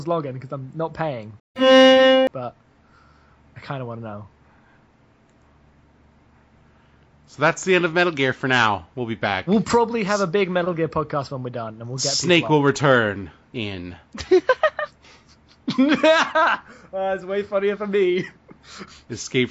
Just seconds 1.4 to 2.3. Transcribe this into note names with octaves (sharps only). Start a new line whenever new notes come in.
C4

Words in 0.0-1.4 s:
login because I'm not paying,